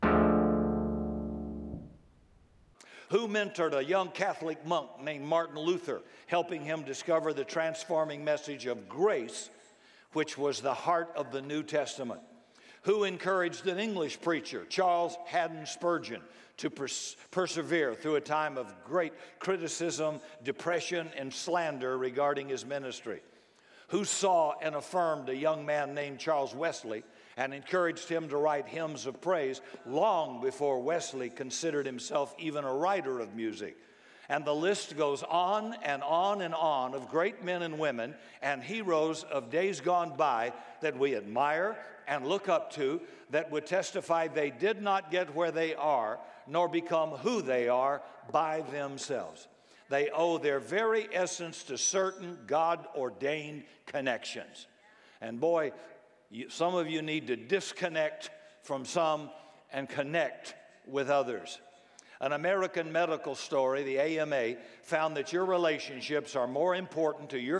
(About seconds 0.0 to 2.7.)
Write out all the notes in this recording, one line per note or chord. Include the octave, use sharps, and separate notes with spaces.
D2 D3 F3 G#3 A3